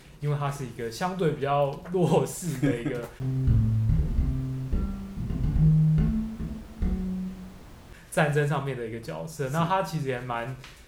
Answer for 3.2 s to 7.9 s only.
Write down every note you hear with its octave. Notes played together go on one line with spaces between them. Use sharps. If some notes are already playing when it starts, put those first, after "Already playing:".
Already playing: C3
A2
D3
C3
A#2
C3
G3
A#2
C3
D3
D#3
A3
A3
F#3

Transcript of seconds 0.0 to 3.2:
因为它是一个相对比较弱势的一个